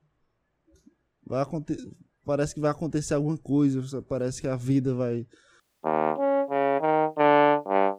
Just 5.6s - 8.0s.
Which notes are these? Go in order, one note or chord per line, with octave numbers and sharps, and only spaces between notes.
D#2
C#4
C#3
D#3
D3
G2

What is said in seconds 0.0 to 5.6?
Vai acontecer. Parece que vai acontecer alguma coisa. Parece que a vida vai